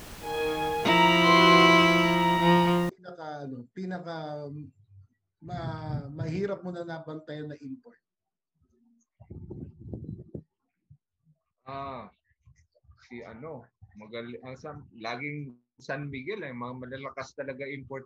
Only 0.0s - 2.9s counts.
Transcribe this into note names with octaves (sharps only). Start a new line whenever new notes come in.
D#3 G#5
F3 E4 A#5
F#4 B4 C6
A#5
F3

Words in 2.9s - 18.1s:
pinaka, ano, pinaka ma, mahirap mo na nabantayan na import? Ah, si ano, magal ang sam, laging San Miguel ay eh, mga malalakas talaga import